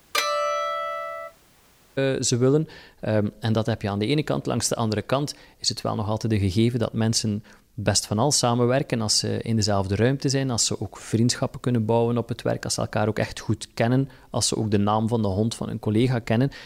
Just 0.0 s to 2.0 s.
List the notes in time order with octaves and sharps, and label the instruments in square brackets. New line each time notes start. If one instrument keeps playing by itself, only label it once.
[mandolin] D5 E5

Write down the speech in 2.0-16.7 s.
ze willen. Um, en dat heb je aan de ene kant. Langs de andere kant is het wel nog altijd een gegeven dat mensen best van al samenwerken, als ze in dezelfde ruimte zijn, als ze ook vriendschappen kunnen bouwen op het werk, als ze elkaar ook echt goed kennen, als ze ook de naam van de hond van een collega kennen,